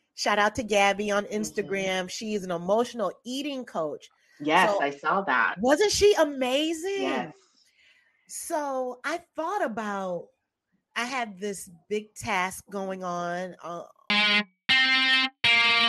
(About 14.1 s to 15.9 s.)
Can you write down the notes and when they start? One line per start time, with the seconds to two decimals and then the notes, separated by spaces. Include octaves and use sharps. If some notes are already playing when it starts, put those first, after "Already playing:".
Already playing: G#3
14.70 C4
15.45 A#3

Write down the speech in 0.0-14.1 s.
Shout out to Gabby on Instagram. She is an emotional eating coach. Yes, So- I saw that. Wasn't she amazing? Yes. So I thought about, I had this big task going on uh,